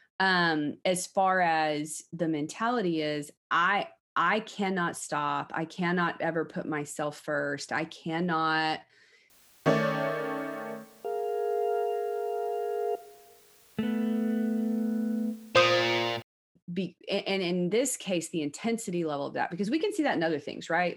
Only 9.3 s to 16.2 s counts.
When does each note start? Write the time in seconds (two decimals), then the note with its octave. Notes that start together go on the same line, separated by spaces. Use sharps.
9.66 D#3 A3 C#4 C#5 D5
11.04 G#4 A#4 F5
13.79 A3 B3
15.56 A#2 C5 D#6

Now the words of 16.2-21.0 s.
be and in this case the intensity level of that because we can see that in other things right?